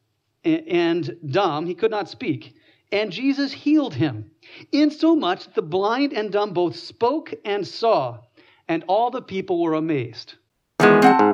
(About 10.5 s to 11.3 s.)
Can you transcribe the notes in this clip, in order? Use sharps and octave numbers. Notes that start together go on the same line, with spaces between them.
E2 D#3 F3 G#3 B3
C4 F#5 A5
G#2